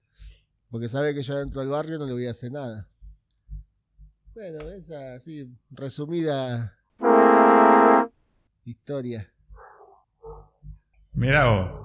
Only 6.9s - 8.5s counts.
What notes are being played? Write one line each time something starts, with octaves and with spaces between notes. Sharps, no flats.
A3 A#3 C4 E4 G#4 A#4